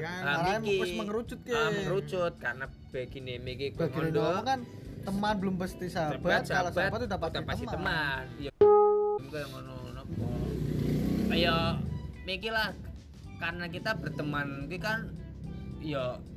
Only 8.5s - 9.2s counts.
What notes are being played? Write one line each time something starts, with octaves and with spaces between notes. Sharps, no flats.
G#4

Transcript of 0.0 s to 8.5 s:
kan. Ah, wis mengerucut. Ah, mengerucut karena begini Miki ngondo, ngomong kan teman belum pasti sahabat, kalau sahabat udah pasti, teman. iya